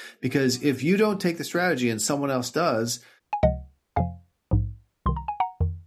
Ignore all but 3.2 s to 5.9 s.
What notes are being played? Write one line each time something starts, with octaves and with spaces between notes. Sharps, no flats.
G#5
C#2 C3 F3 D#5 F#5
F2 C3 F3 F5 G#5
A#1 G#2 F3
C2 C3 D#3 C6
A#5
G#5
F#5 A#5
F2 D#3